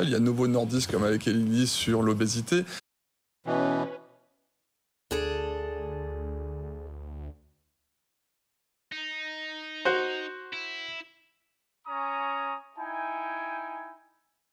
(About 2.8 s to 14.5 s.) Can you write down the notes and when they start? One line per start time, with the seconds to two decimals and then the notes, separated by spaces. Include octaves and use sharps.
3.46 B2 E3 C#4 B4
5.11 D2 D4 G#4 A4
8.92 D#4
9.85 F#4 C5
10.53 E4
11.86 C#4 G#5 A#5 C#6 D#6
12.77 D#4 E4 G5 G#5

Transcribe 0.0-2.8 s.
Il y a Novo Nordisk, comme avec Ellie, sur l'obésité.